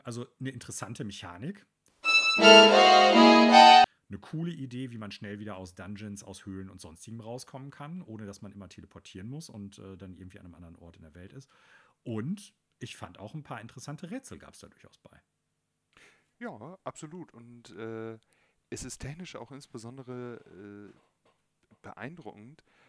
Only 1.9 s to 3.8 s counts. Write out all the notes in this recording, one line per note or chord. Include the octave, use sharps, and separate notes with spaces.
E6
G#3 A#3 E4 A4 E5 F6
F#4 C5 D#5 F5
A#3 E4 G#4 D#5
D#5 F#5 G5 A5